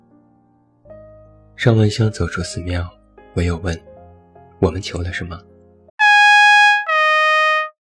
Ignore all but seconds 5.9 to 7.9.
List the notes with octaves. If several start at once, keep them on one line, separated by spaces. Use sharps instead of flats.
G#5
D#5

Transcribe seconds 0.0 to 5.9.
上完香走出寺庙，我又问：“我们求了什么？”